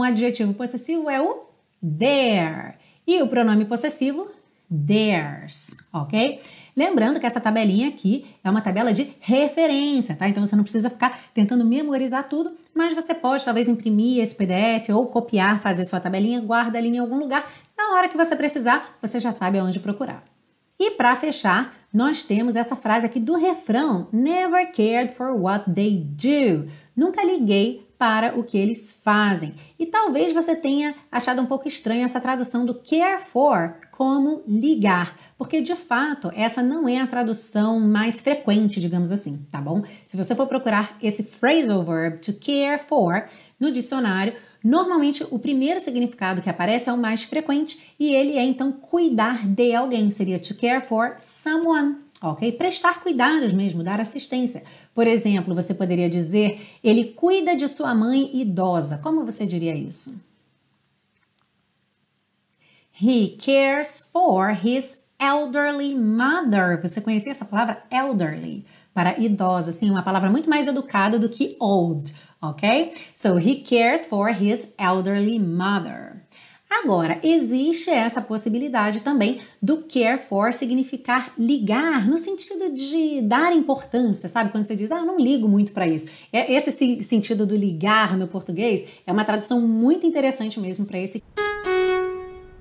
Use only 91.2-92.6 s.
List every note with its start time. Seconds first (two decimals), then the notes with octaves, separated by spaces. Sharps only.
91.37 G#4
91.65 F#4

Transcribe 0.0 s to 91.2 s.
o adjetivo possessivo é o their e o pronome possessivo, theirs, ok? Lembrando que essa tabelinha aqui é uma tabela de referência, tá? Então você não precisa ficar tentando memorizar tudo, mas você pode talvez imprimir esse PDF ou copiar, fazer sua tabelinha, guarda ali em algum lugar. Na hora que você precisar, você já sabe aonde procurar. E para fechar, nós temos essa frase aqui do refrão: Never cared for what they do. Nunca liguei para o que eles fazem. E talvez você tenha achado um pouco estranho essa tradução do care for como ligar, porque de fato essa não é a tradução mais frequente, digamos assim, tá bom? Se você for procurar esse phrasal verb to care for no dicionário, normalmente o primeiro significado que aparece é o mais frequente e ele é então cuidar de alguém, seria to care for someone ok? Prestar cuidados mesmo, dar assistência. Por exemplo, você poderia dizer: ele cuida de sua mãe idosa. Como você diria isso? He cares for his elderly mother. Você conhecia essa palavra elderly? Para idosa, assim, uma palavra muito mais educada do que old, ok? So he cares for his elderly mother. Agora, existe essa possibilidade também do care for significar ligar, no sentido de dar importância, sabe? Quando você diz, ah, não ligo muito para isso. É, esse sentido do ligar no português é uma tradução muito interessante mesmo para esse